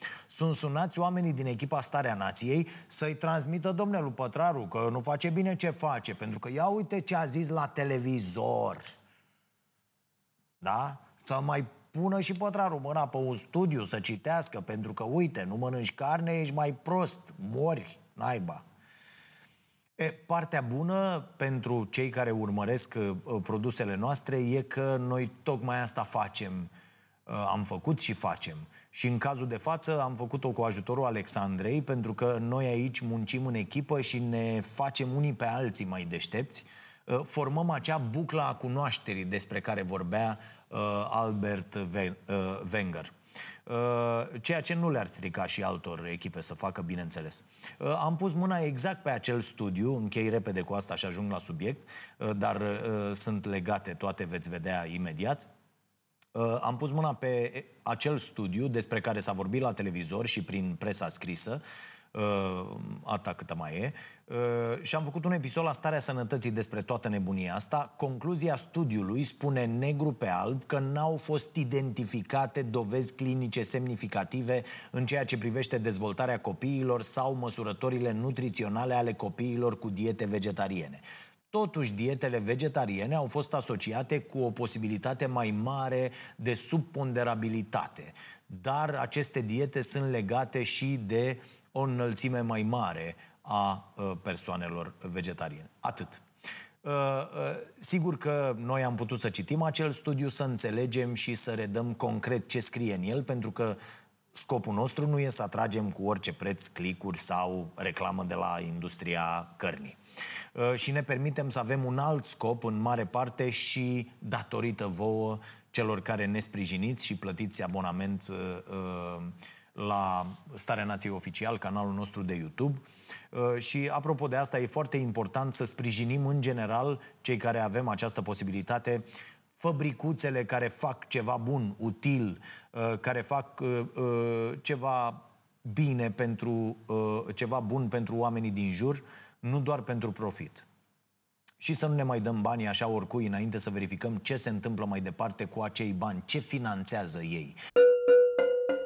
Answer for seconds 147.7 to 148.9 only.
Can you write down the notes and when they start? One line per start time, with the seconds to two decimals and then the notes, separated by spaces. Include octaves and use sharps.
147.76 B4
148.08 B4
148.39 C5
148.69 C5